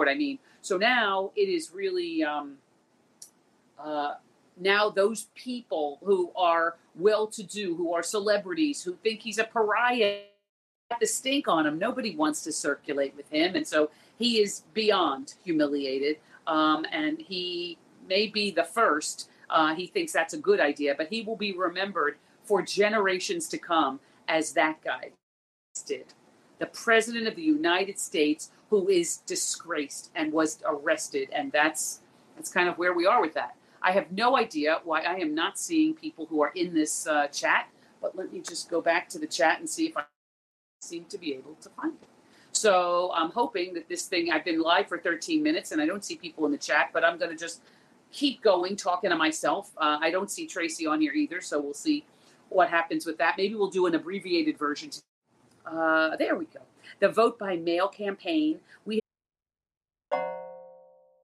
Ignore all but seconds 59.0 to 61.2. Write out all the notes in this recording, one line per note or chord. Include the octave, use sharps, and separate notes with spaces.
C5 D5 E5 F#5 A#5 C#6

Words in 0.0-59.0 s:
what I mean. So now it is really. Um, uh, now those people who are well to do, who are celebrities, who think he's a pariah, the stink on him. Nobody wants to circulate with him. And so he is beyond humiliated. Um, and he may be the first. Uh, he thinks that's a good idea, but he will be remembered for generations to come as that guy did. The president of the United States who is disgraced and was arrested. And that's, that's kind of where we are with that. I have no idea why I am not seeing people who are in this uh, chat, but let me just go back to the chat and see if I seem to be able to find it. So I'm hoping that this thing, I've been live for 13 minutes and I don't see people in the chat, but I'm going to just keep going, talking to myself. Uh, I don't see Tracy on here either, so we'll see what happens with that. Maybe we'll do an abbreviated version. Uh, there we go. The vote by mail campaign. We